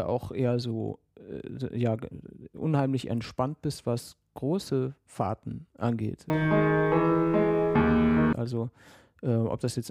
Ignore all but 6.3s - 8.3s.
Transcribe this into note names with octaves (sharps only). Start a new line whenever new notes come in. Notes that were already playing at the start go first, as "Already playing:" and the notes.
Already playing: D#3
G#3
E3
G#3
D#2
D#3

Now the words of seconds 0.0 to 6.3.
auch eher so äh, ja, unheimlich entspannt bist, was große Fahrten angeht.